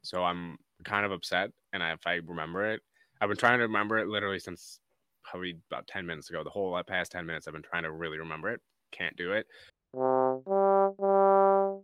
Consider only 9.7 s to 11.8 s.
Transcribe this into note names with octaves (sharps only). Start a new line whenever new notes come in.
C3
G3
G3